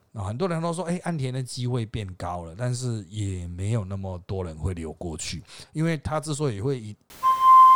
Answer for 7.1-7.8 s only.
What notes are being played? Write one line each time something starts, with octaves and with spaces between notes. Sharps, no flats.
C6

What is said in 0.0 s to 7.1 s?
啊，很多人都说，哎，岸田的机会变高了，但是也没有那么多人会流过去，因为他之所以会。